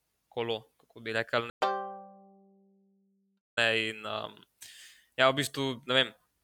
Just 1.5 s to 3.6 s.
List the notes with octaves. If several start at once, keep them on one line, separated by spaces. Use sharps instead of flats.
G3 G4 C5